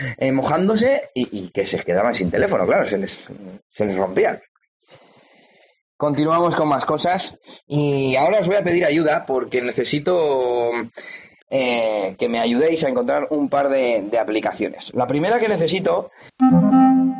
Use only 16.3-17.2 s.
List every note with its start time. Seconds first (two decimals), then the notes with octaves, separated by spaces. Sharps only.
16.41 C4
16.51 F3
16.61 G#3
16.71 C4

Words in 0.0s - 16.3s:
eh, mojándose y, que se quedaban sin teléfono, claro, se les, se les rompía. Continuamos con más cosas y ahora os voy a pedir ayuda porque necesito eh, que me ayudéis a encontrar un par de, aplicaciones. La primera que necesito